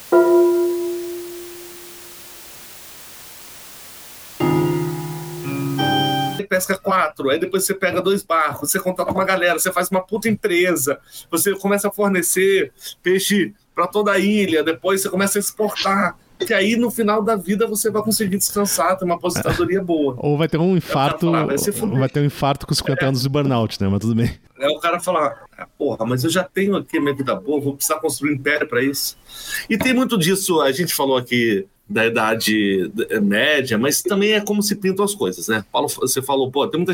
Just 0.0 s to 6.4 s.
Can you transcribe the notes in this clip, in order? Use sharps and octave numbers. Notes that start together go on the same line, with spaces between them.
F4 B4 E5 B5
C#2 G#2 C3 D#3 F4
B1 C#3
G#2 G3 G5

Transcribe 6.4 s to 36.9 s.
e pesca quatro. Aí depois você pega dois barcos, você contrata uma galera, você faz uma puta empresa. Você começa a fornecer peixe para toda a ilha. Depois você começa a exportar que aí no final da vida você vai conseguir descansar, ter uma aposentadoria boa. Ou vai ter um infarto, falar, vai, vai, ter um infarto com 50 é. anos de burnout, né? Mas tudo bem. É o cara falar, ah, porra, mas eu já tenho aqui a minha vida boa, vou precisar construir um império para isso. E tem muito disso, a gente falou aqui da idade média, mas também é como se pintam as coisas, né? Paulo, você falou, pô, tem muita